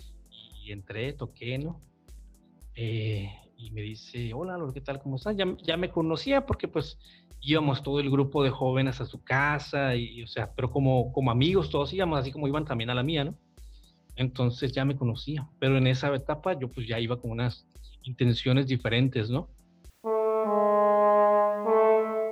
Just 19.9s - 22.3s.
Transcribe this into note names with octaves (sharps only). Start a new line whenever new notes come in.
A3
G#3
A3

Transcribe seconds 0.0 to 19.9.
y entré, toqué, ¿no? Eh, y me dice, hola, ¿qué tal? ¿Cómo estás? Ya, me conocía porque pues íbamos todo el grupo de jóvenes a su casa y, o sea, pero como, como amigos todos íbamos, así como iban también a la mía, ¿no? Entonces ya me conocía, pero en esa etapa yo pues ya iba con unas intenciones diferentes, ¿no?